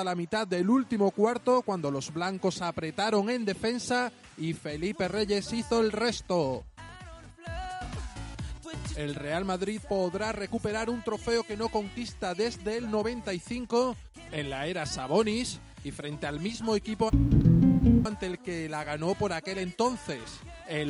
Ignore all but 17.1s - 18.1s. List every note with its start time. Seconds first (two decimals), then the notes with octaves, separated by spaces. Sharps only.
17.13 A#1 C#4
17.30 F1 C#2 A2 D#3
17.45 B2 E3
17.62 F#3 C4
17.82 C#2 G#2 A#3